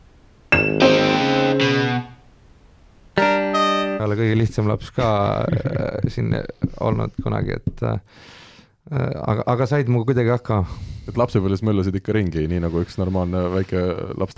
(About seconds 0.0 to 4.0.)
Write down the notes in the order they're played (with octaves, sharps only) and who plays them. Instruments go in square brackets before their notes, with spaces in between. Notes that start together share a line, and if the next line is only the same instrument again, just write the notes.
[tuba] G#1 [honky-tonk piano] E7
[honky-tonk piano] C4 [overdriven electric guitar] D#4 G4
[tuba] C#3
[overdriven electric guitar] B2
[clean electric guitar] G3 D4 [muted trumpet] A#4
[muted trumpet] D#5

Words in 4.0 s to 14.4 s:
ei ole kõige lihtsam laps ka äh, siin olnud kunagi, et Äh, aga, aga said mu kuidagi hakkama. et lapsepõlves möllasid ikka ringi, nii nagu üks normaalne väike laps